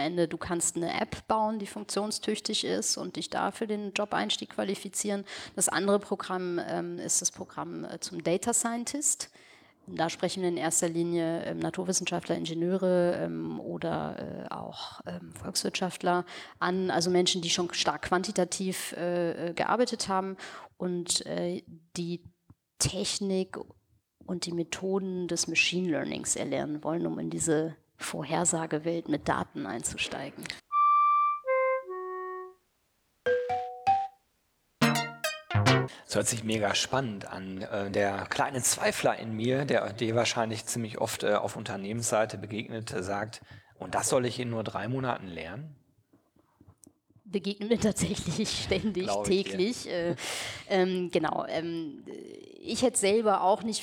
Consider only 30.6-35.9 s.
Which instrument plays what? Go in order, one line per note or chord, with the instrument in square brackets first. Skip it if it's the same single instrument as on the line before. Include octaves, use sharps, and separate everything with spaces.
[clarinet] D6
C5
F#4
[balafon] B4
F#5
G5
[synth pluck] D3 A#3 D#4 C6 E6
F5 A#5 F6
D#5 G6 D#7
G#2 F4
C3 C4 E4 F#4 G4 A#4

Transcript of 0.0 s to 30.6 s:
Ende, du kannst eine App bauen, die funktionstüchtig ist und dich da für den Job-Einstieg qualifizieren. Das andere Programm ähm, ist das Programm äh, zum Data Scientist. Da sprechen wir in erster Linie ähm, Naturwissenschaftler, Ingenieure ähm, oder äh, auch ähm, Volkswirtschaftler an, also Menschen, die schon stark quantitativ äh, äh, gearbeitet haben und äh, die Technik und die Methoden des Machine Learnings erlernen wollen, um in diese Vorhersagewelt mit Daten einzusteigen.